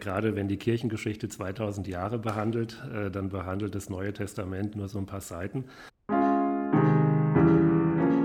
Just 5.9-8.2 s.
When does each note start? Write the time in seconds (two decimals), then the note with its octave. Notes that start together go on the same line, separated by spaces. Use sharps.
6.09 G#3 C#4 F4
6.73 C3 D#3 G#3
7.35 E2 C#3 E3 G3
7.98 F3 A#3 C#4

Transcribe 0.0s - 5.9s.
gerade wenn die Kirchengeschichte 2000 Jahre behandelt, äh, dann behandelt das Neue Testament nur so ein paar Seiten.